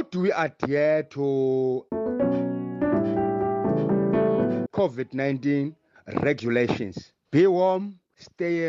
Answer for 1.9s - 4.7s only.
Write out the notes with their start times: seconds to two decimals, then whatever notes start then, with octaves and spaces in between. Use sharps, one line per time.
1.92 A3
2.06 B3
2.20 B2 F#3 C#4
2.81 D4
2.92 A2 G3 E4
3.16 G4
3.40 G4
3.64 C#3 E3 G3 A3
3.89 G3
4.13 A3
4.38 A2 F#3 B3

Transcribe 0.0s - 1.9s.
do we adhere to